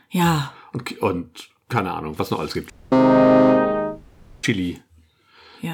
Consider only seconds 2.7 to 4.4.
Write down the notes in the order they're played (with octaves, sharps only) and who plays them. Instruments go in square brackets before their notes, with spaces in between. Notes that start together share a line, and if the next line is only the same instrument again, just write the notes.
[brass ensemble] D#2 D#3 G#3 D#4 [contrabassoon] C3